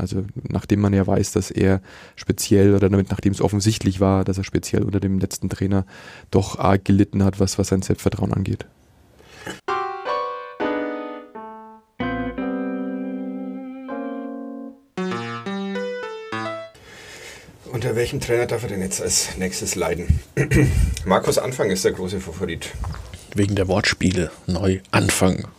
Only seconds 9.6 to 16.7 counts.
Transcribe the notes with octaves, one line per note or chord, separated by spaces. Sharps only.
F#4 G4 C6 D6 E6 F6
B4 C5 D5 F#5 B5 C#6
B3 D4 D#4 G#4 A4 B4
A3
A1 B3 C4 F4 G6
G3 B3 C4
A#3 C#4 C5
F#3
A#2
G3
B4
A4
A2
E5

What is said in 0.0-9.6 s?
Also nachdem man ja weiß, dass er speziell oder damit, nachdem es offensichtlich war, dass er speziell unter dem letzten Trainer doch arg gelitten hat, was, was sein Selbstvertrauen angeht.